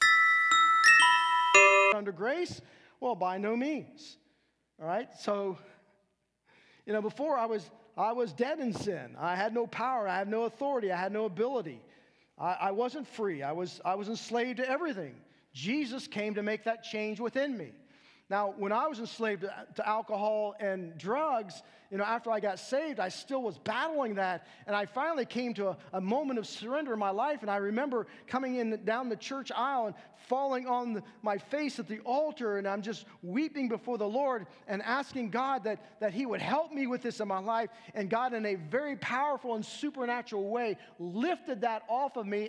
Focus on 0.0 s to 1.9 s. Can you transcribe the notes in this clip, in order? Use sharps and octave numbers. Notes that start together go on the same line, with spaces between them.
E6 A6 B6
E6
A6 A#6 E7
B5 G7
G4 D5 D6 C7 D#7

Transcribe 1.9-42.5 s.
under grace? Well, by no means. All right, so you know, before I was, I was dead in sin. I had no power. I had no authority. I had no ability. I, I wasn't free. I was, I was enslaved to everything. Jesus came to make that change within me. Now, when I was enslaved to, alcohol and drugs, you know, after I got saved, I still was battling that. And I finally came to a, a moment of surrender in my life. And I remember coming in down the church aisle and falling on the, my face at the altar. And I'm just weeping before the Lord and asking God that, that He would help me with this in my life. And God, in a very powerful and supernatural way, lifted that off of me.